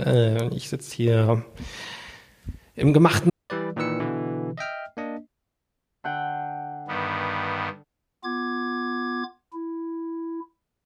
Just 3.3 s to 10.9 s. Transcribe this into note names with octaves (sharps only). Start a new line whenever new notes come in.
E3 G3 B4 D5
A#2 D#3 E3 B4 E6 C#7
B2 D3 E3
D#5 E5 G5 F6
A#3 D4 D#5
D3 F#5 G5
G2 D#3 B3
B3 F4 D6 G#6
E4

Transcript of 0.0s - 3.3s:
äh, ich sitze hier im gemachten